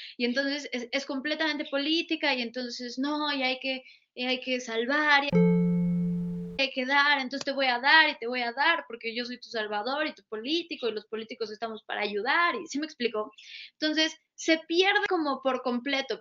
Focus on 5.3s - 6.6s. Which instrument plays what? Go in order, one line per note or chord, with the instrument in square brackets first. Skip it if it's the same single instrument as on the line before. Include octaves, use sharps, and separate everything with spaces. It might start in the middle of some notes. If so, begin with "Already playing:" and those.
[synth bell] F3 A4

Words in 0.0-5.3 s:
Y entonces es, completamente política y entonces no, y hay que hay que salvar y